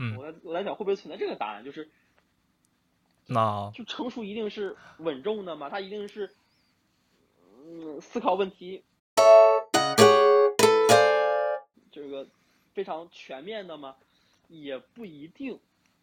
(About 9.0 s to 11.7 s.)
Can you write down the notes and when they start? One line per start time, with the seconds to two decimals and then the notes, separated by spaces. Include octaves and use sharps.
9.17 A4 C#5 E5
9.74 C#3 D#5 F#5
9.98 G4 G#4 C#5 E5 F#5
10.59 A4 B4
10.89 C5 D5 F5 G#5